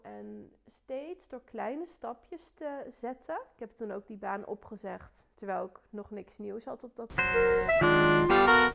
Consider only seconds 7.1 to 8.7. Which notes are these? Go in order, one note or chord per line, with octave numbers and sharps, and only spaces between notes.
F#3 C5
A#4
E5
D#3 F#3 G#3 D4 F4
G3 B3 G4 A4 F5
F#4 A#4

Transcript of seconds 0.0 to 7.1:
En steeds door kleine stapjes te zetten. Ik heb toen ook die baan opgezegd, terwijl ik nog niks nieuws had op dat